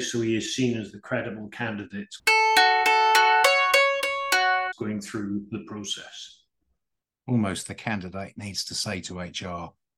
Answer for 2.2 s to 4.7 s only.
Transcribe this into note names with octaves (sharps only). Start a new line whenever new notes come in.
A4
F#4
A4
F#4
C#5
C#5
C#5
F#4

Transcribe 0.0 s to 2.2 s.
so he is seen as the credible candidate